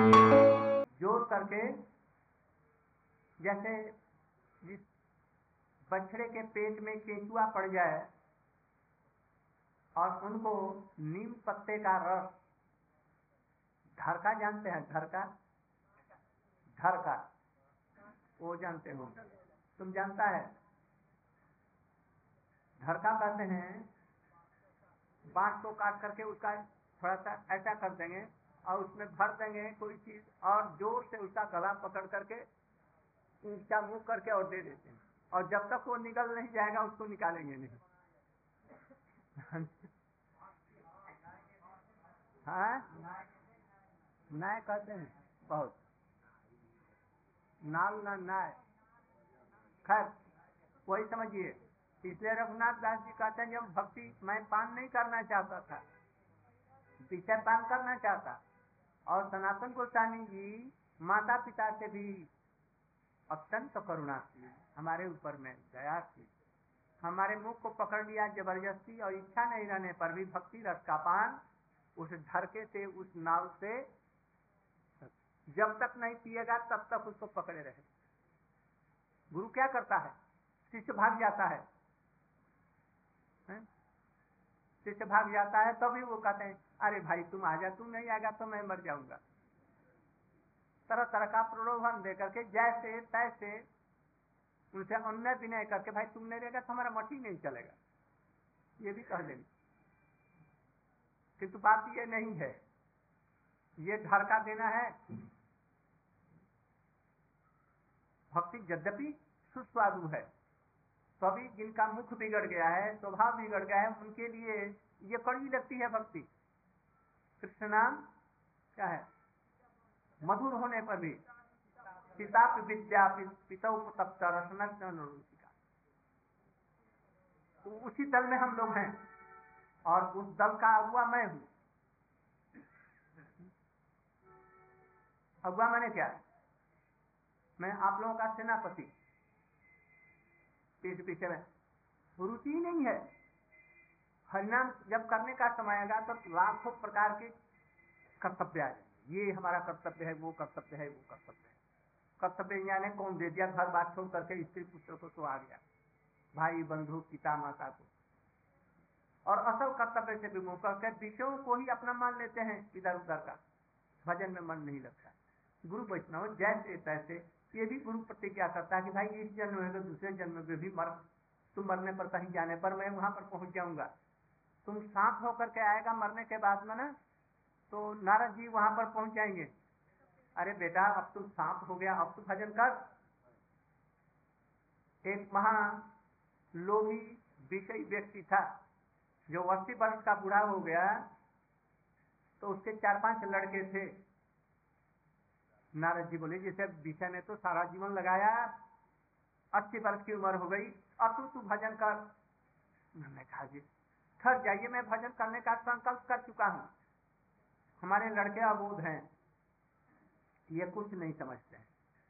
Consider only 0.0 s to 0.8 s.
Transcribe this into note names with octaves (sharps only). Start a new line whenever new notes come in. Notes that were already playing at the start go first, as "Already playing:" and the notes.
Already playing: A2
C#6
C#4